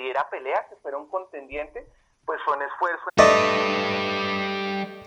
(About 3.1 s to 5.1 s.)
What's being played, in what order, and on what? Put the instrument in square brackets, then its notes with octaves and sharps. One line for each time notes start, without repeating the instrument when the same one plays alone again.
[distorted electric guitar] G3 B4 [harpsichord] A3 [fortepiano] D5 D#5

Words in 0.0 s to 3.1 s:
diera pelea, que fuera un contendiente, pues fue un esfuerzo